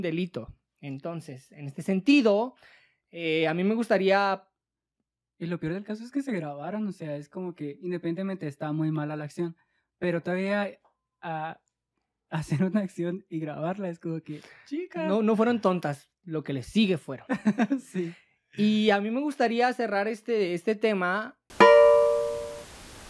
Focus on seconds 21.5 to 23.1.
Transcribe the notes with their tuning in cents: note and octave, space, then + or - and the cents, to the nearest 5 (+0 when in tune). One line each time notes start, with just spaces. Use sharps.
A#4 +0 D5 -5 B5 +15